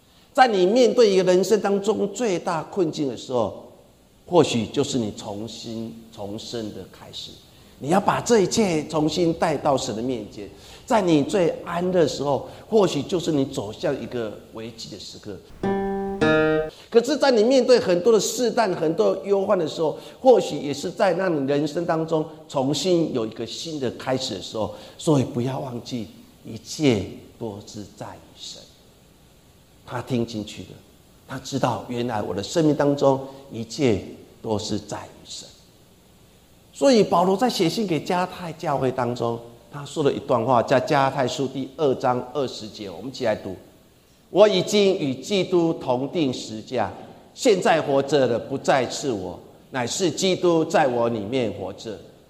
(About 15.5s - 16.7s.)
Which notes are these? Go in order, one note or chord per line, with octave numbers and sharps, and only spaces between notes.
G3
D#3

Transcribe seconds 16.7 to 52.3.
可是，在你面对很多的试探、很多忧患的时候，或许也是在让你人生当中重新有一个新的开始的时候。所以，不要忘记，一切都是在于神。他听进去的，他知道，原来我的生命当中一切都是在。所以保罗在写信给加太教会当中，他说了一段话，在加太书第二章二十节，我们一起来读：我已经与基督同定十架，现在活着的不再是我，乃是基督在我里面活着，